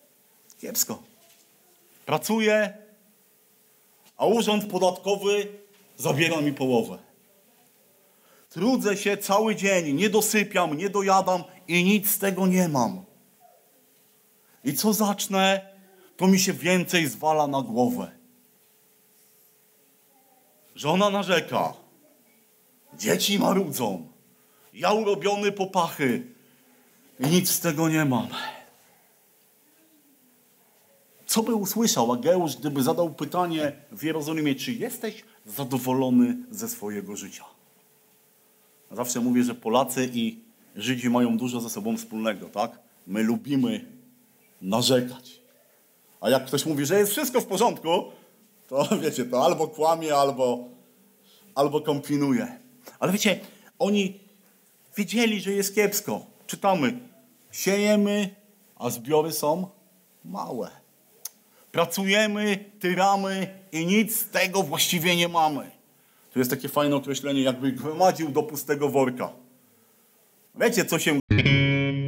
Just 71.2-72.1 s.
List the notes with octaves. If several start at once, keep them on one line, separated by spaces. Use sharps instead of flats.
G#2
B2
C#3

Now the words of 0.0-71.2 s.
kiepsko. Pracuję, a urząd podatkowy zabiera mi połowę. Trudzę się cały dzień, nie dosypiam, nie dojadam i nic z tego nie mam. I co zacznę, to mi się więcej zwala na głowę. Żona narzeka. Dzieci marudzą. Ja urobiony popachy. I nic z tego nie mam. Co by usłyszał Ageusz, gdyby zadał pytanie w Jerozolimie, czy jesteś zadowolony ze swojego życia? Zawsze mówię, że Polacy i Żydzi mają dużo ze sobą wspólnego, tak? My lubimy narzekać. A jak ktoś mówi, że jest wszystko w porządku, to wiecie, to albo kłamie, albo, albo kombinuje. Ale wiecie, oni wiedzieli, że jest kiepsko. Czytamy, siejemy, a zbiory są małe. Pracujemy, tyramy i nic z tego właściwie nie mamy. Tu jest takie fajne określenie, jakby gromadził do pustego worka. Wiecie, co się